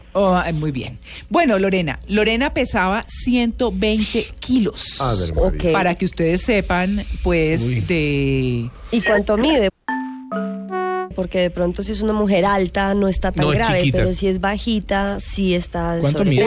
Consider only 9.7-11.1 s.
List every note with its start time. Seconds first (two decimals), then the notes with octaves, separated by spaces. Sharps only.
9.88 C4
10.32 G3 A4
10.71 F#4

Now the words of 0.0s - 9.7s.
Oh, muy bien. Bueno, Lorena. Lorena pesaba 120 kilos. A ver, María. Ok. Para que ustedes sepan, pues, Uy. de... ¿Y cuánto mide?